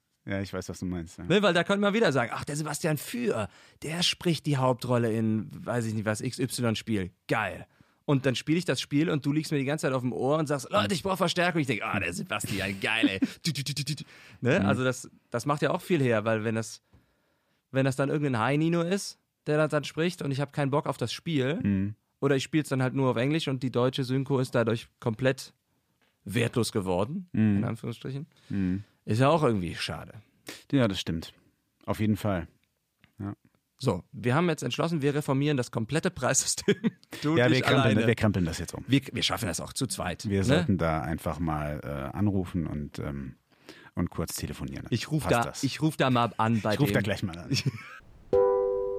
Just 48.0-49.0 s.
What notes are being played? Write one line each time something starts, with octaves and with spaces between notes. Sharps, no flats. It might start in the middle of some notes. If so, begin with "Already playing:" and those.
G4 B4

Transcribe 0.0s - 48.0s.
Ja, ich weiß, was du meinst. Ja. Ne, weil da könnte man wieder sagen, ach, der Sebastian Für, der spricht die Hauptrolle in, weiß ich nicht was, XY-Spiel. Geil. Und dann spiele ich das Spiel und du liegst mir die ganze Zeit auf dem Ohr und sagst, Leute, ich brauche Verstärkung. Ich denke, ah, der Sebastian, geil, ey. Ne? Also das, das macht ja auch viel her, weil wenn das, wenn das dann irgendein High-Nino ist, der da dann spricht und ich habe keinen Bock auf das Spiel, oder ich spiele es dann halt nur auf Englisch und die deutsche Synchro ist dadurch komplett wertlos geworden, Mhm. in Anführungsstrichen. Ist ja auch irgendwie schade. Ja, das stimmt. Auf jeden Fall. So, wir haben jetzt entschlossen, wir reformieren das komplette Preissystem. Du Ja, wir krempeln, wir krempeln das jetzt um. Wir, wir schaffen das auch zu zweit. Wir ne? sollten da einfach mal äh, anrufen und, ähm, und kurz telefonieren. Ich rufe da, das. ich ruf da mal an bei Ich rufe da gleich mal an.